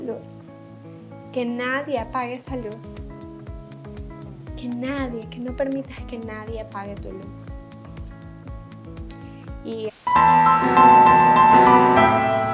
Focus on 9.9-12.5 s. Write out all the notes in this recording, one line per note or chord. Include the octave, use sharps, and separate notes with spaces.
B5
E2 A5 C6
C6 E6
C3 F#3 B3
A5 C6
E2 A5 C6
A5 C6
C3 F#3 B3
B5 D6
A2 E5 G5